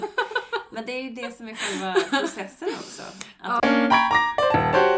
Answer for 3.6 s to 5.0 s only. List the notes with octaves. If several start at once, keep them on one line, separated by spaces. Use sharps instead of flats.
A#3 C#4 D4
G5 A#5 B5 C#6 G#6 D7
A#5 D6 A#6
C5 D5
D#1 A5
F#4 G4 C5 C#5 A5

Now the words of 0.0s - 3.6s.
Men det är ju det som är själva processen också. Att Ja.